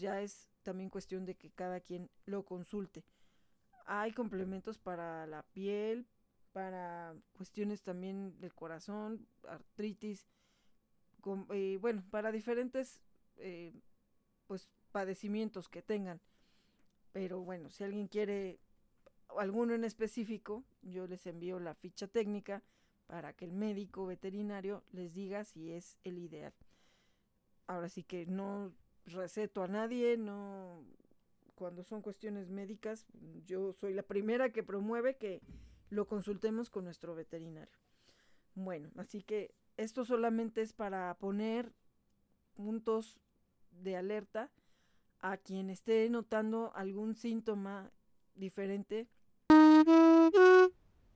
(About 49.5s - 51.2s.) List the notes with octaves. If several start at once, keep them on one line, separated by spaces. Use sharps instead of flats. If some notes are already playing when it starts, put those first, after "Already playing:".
Already playing: D#4
E4
G#4
F#4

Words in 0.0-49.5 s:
ya es también cuestión de que cada quien lo consulte. Hay complementos para la piel, para cuestiones también del corazón, artritis, eh, bueno, para diferentes eh, pues padecimientos que tengan. Pero bueno, si alguien quiere alguno en específico, yo les envío la ficha técnica para que el médico veterinario les diga si es el ideal. Ahora sí que no receto a nadie, no cuando son cuestiones médicas, yo soy la primera que promueve que lo consultemos con nuestro veterinario. Bueno, así que esto solamente es para poner puntos de alerta a quien esté notando algún síntoma diferente,